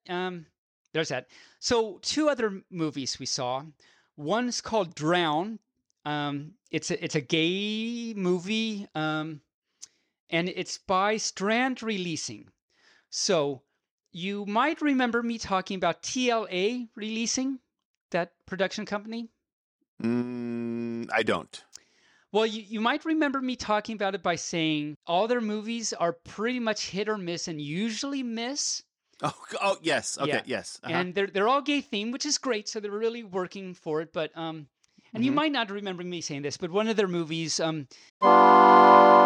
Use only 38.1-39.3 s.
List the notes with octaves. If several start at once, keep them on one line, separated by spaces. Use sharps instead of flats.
G3 B3 D4 F4 C6